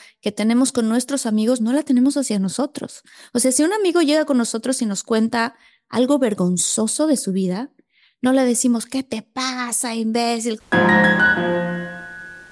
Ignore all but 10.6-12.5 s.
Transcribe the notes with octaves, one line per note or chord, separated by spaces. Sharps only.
G#2 F3 G#6
A#6
G#6
F#6
F3